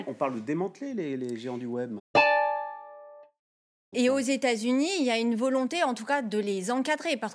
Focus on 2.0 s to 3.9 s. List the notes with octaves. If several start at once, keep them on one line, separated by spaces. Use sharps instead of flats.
D5 G#5 A5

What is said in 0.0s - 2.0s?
On, parle de démanteler les, géants du web.